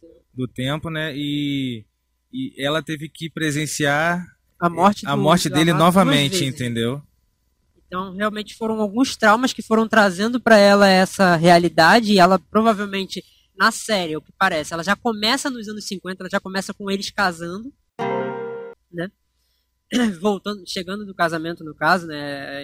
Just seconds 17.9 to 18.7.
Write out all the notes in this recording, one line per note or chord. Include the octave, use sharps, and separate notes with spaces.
C3 G3 A#3
C5
A#4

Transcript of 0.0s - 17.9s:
do tempo, né? E, e ela teve que presenciar a morte, a do- morte do dele novamente, entendeu? Então, realmente foram alguns traumas que foram trazendo pra ela essa realidade e ela provavelmente na série, o que parece, ela já começa nos anos 50, ela já começa com eles casando,